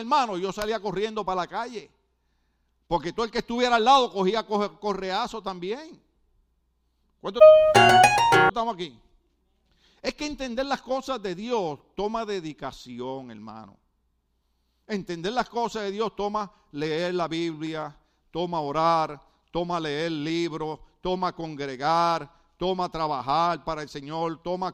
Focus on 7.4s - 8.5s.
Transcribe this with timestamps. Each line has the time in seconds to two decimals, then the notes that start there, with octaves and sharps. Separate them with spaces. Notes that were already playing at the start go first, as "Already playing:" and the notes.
Already playing: D#5
7.75 A#2 F#3 F5
7.89 F#5
8.04 G#5
8.18 A#5
8.32 D#3 F#3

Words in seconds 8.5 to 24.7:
estamos aquí? Es que entender las cosas de Dios toma dedicación, hermano. Entender las cosas de Dios toma leer la Biblia, toma orar, toma leer libros, toma congregar, toma trabajar para el Señor, toma